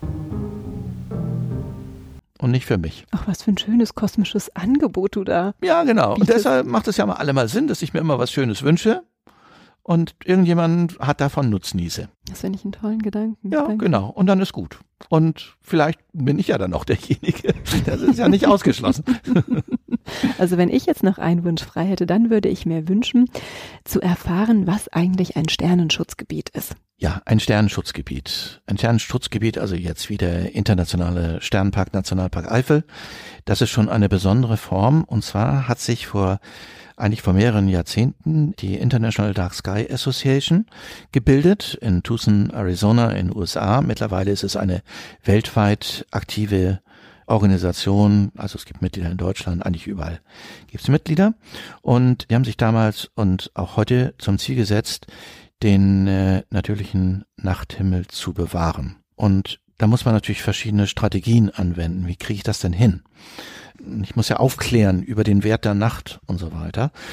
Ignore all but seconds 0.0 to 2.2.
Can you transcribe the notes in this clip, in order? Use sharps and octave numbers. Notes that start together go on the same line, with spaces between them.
D2 G2 D#3
G#2 C3 G#3
F1 B1
B2 E3 G3 A3
G1 D2 C3 G3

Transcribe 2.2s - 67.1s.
und nicht für mich. Ach, was für ein schönes kosmisches Angebot du da. Ja, genau. Und deshalb macht es ja mal allemal Sinn, dass ich mir immer was Schönes wünsche und irgendjemand hat davon Nutznieße. Das finde ich einen tollen Gedanken. Ja, Danke. genau. Und dann ist gut. Und vielleicht bin ich ja dann auch derjenige. Das ist ja nicht ausgeschlossen. Also wenn ich jetzt noch einen Wunsch frei hätte, dann würde ich mir wünschen, zu erfahren, was eigentlich ein Sternenschutzgebiet ist. Ja, ein Sternenschutzgebiet. Ein Sternenschutzgebiet, also jetzt wie der internationale Sternpark Nationalpark Eifel. Das ist schon eine besondere Form. Und zwar hat sich vor eigentlich vor mehreren Jahrzehnten die International Dark Sky Association gebildet in Tucson, Arizona in USA. Mittlerweile ist es eine weltweit aktive Organisation, also es gibt Mitglieder in Deutschland, eigentlich überall gibt es Mitglieder. Und die haben sich damals und auch heute zum Ziel gesetzt, den äh, natürlichen Nachthimmel zu bewahren. Und da muss man natürlich verschiedene Strategien anwenden. Wie kriege ich das denn hin? Ich muss ja aufklären über den Wert der Nacht und so weiter.